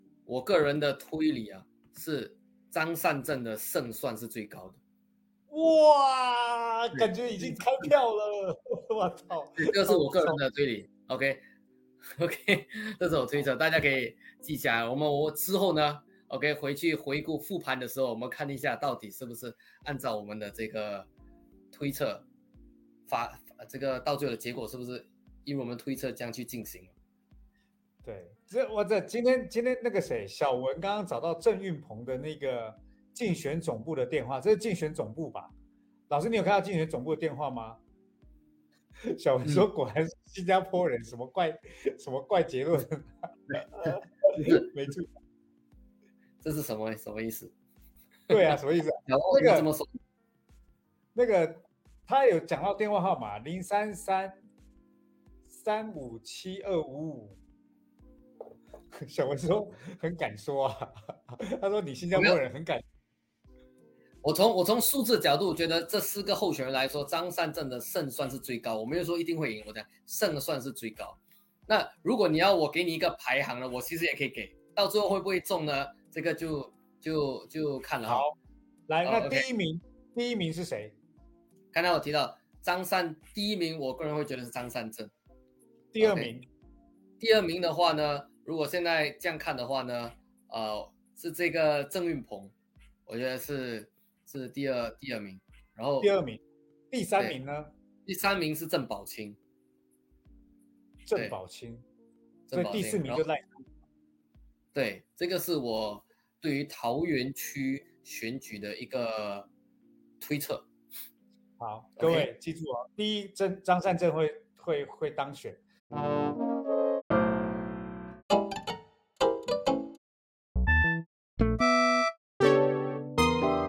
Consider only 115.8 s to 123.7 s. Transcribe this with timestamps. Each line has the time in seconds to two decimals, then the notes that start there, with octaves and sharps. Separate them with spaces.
115.92 G2 A#2 D3
116.35 A#3 C#4 D#4
116.65 C#4 A4 C5 C#5 D#5
117.10 B1 A2 C5 D6 F6
118.30 G3 G#3 E4 F4 G#4 D5
118.52 G5 A5
118.68 A4 F#5 A#5
119.21 E4 G4 G#4 A#4 C5
119.48 B4 D5
119.67 E3 A3 C4 C#4
120.56 B1
120.67 D#2 A5
120.84 E3
121.39 A#1 A3
121.60 B3 E5 D6
122.40 C#3 B3 D4 G4 A4 C#5
123.18 E2 B3 A#4 C6 D#6
123.42 D4 G4 E5